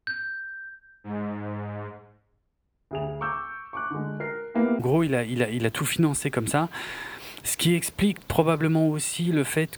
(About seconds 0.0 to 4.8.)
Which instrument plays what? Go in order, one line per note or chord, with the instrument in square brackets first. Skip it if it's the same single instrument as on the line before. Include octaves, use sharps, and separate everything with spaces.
[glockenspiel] G6
[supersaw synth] G#2
[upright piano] D2 G#4 F7
C#6 D6 E6 G6
C#6 D6 F#6
D3 G#3
A#4 C7
A#3 B3 E4 G4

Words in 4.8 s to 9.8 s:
gros, il a, il, a, tout financé comme ça. Ce qui explique probablement aussi le fait